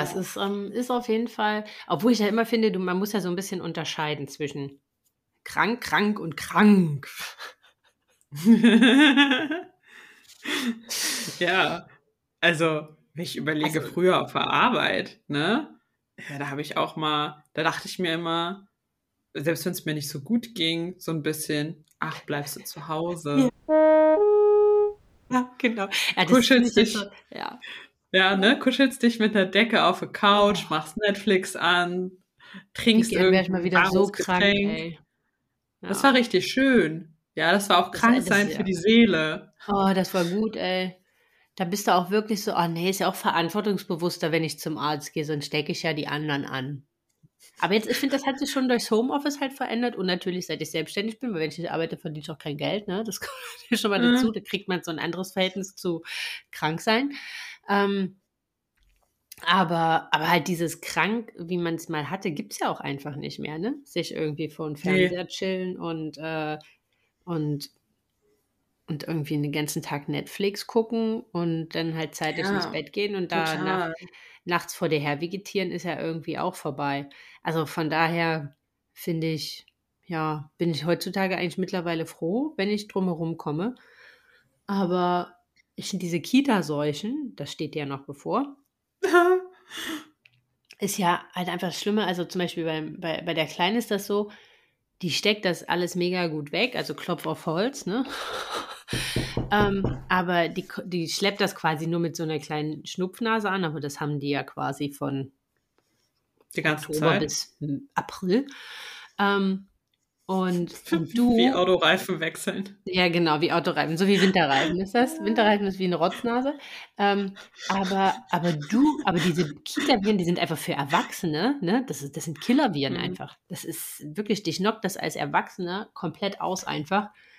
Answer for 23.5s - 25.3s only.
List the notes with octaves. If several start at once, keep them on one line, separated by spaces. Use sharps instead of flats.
D#4
G#4